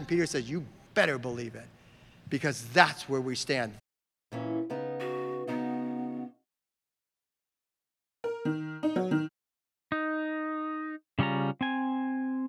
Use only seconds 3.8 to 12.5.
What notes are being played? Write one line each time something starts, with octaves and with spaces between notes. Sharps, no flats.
A#2 E3 C#4
C#3 B3 D#4
F#4
C#3 B3 D#4 F#4
A#4
D#3
D#4
F#3
D#3
D#4
C#3 G3 C#4 F4 A#5
C4 G#5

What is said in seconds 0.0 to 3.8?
And Peter says, You better believe it. because that's where we stand.